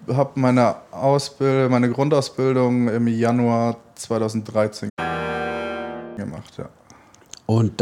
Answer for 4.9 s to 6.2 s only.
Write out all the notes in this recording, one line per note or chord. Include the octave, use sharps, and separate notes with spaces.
E2 A#2 G3 G#3 D5 F#5 G#6